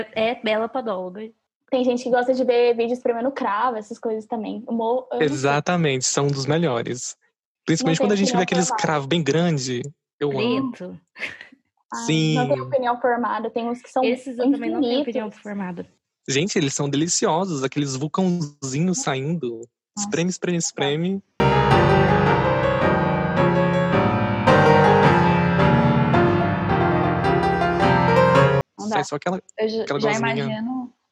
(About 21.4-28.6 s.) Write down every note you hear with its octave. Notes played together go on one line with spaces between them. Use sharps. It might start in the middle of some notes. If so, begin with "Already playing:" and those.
Already playing: C#2 C3 G3 A#4
G#4
G1 G2 F3 G4
G4
G#4
C2 C3 G3 A#4
C5
C#5
G1 F2 D#3 G3 D#5
F2 C#3 F3 C#5
C#5
C#5
A#1 G#2 G3
G1 G2 D#3 C5
A#4
G#4
F2 C#3 F3
F1 D#2 C#3 G3
G#1 G2 F3 F4
F4
F1 F2 D#3 G4
F4
D#4
F4
C#2 C#3 F3 G4
G4
F4
F2 C3 G3 G4
A#4
C5
C#3 C#5